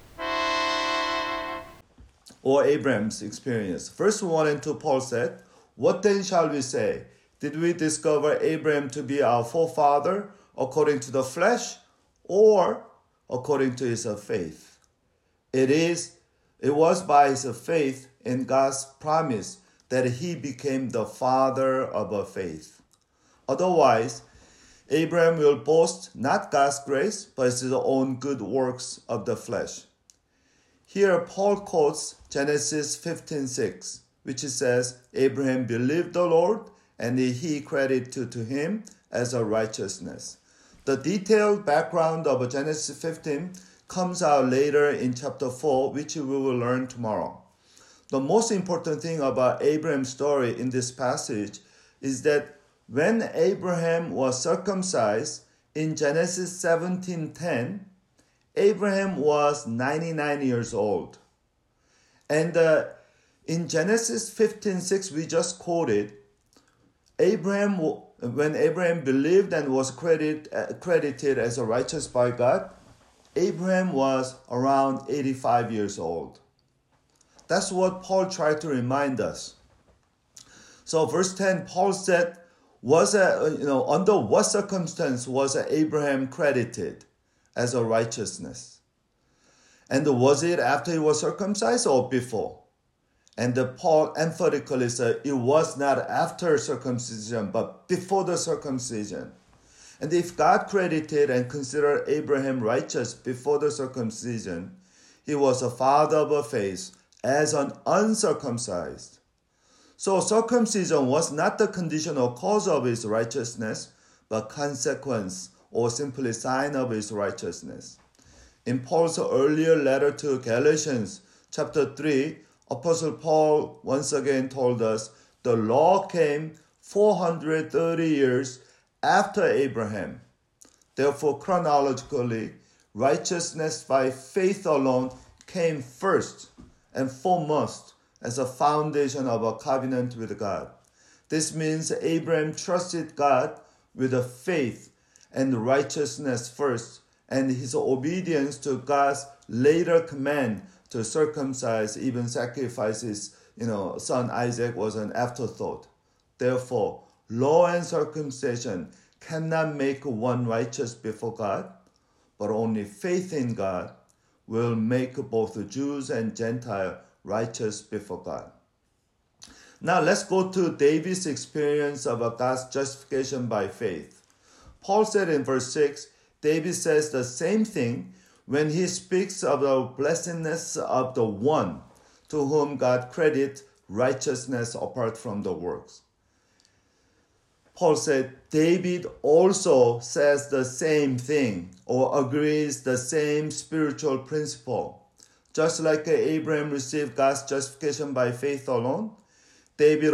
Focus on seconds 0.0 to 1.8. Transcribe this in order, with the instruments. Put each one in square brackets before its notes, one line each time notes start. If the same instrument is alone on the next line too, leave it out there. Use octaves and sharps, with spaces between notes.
[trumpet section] D4 E4 F#4 C5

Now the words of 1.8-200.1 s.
or Abraham's experience. First 1 and 2, Paul said, What then shall we say? Did we discover Abraham to be our forefather according to the flesh or according to his faith? It is, it was by his faith in God's promise that he became the father of a faith. Otherwise, Abraham will boast not God's grace, but his own good works of the flesh. Here Paul quotes Genesis 15:6, which says, Abraham believed the Lord, and he credited to him as a righteousness. The detailed background of Genesis 15 comes out later in chapter 4, which we will learn tomorrow. The most important thing about Abraham's story in this passage is that when Abraham was circumcised in Genesis 17:10, Abraham was 99 years old. And uh, in Genesis 15:6 we just quoted Abraham when Abraham believed and was credit, uh, credited as a righteous by God, Abraham was around 85 years old. That's what Paul tried to remind us. So verse 10, Paul said, was a, you know, under what circumstance was Abraham credited as a righteousness? And was it after he was circumcised or before? And Paul emphatically said it was not after circumcision, but before the circumcision. And if God credited and considered Abraham righteous before the circumcision, he was a father of a faith as an uncircumcised. So circumcision was not the condition or cause of his righteousness, but consequence or simply sign of his righteousness. In Paul's earlier letter to Galatians, chapter 3, Apostle Paul once again told us the law came 430 years after Abraham. Therefore, chronologically, righteousness by faith alone came first and foremost as a foundation of a covenant with God. This means Abraham trusted God with a faith and righteousness first, and his obedience to God's later command to circumcise, even sacrifices, you know, son Isaac was an afterthought. Therefore, law and circumcision cannot make one righteous before God, but only faith in God will make both Jews and Gentile righteous before God. Now let's go to David's experience of God's justification by faith. Paul said in verse 6, David says the same thing when he speaks of the blessedness of the one to whom God credits righteousness apart from the works. Paul said, David also says the same thing or agrees the same spiritual principle. Just like Abraham received God's justification by faith alone, David